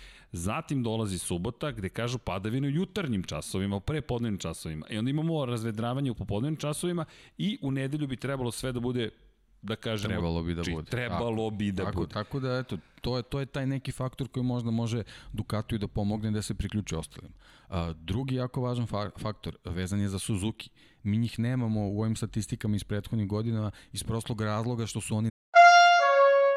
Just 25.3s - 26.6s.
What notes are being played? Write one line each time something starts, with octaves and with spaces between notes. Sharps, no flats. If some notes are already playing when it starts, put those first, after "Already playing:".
F5
C#5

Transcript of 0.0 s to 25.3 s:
Zatim dolazi subota gde kažu padavine u jutarnjim časovima, u prepodnevnim časovima. I onda imamo razvedravanje u popodnevnim časovima i u nedelju bi trebalo sve da bude da kažemo trebalo bi da či, bude. Trebalo tako, bi da tako, bude. Tako da eto, to je to je taj neki faktor koji možda može Ducatiju da pomogne da se priključi ostalim. A, drugi jako važan fa faktor vezan je za Suzuki. Mi njih nemamo u ovim statistikama iz prethodnih godina iz proslog razloga što su oni